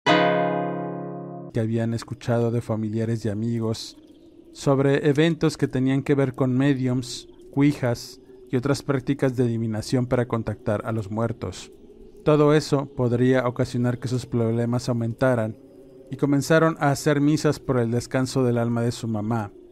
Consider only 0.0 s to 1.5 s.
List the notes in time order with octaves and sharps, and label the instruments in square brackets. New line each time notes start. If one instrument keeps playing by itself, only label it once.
[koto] C#3 F3 D#4 G#4 B4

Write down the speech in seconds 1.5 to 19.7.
que habían escuchado de familiares y amigos, sobre eventos que tenían que ver con mediums, cuijas y otras prácticas de adivinación para contactar a los muertos. Todo eso podría ocasionar que sus problemas aumentaran, y comenzaron a hacer misas por el descanso del alma de su mamá,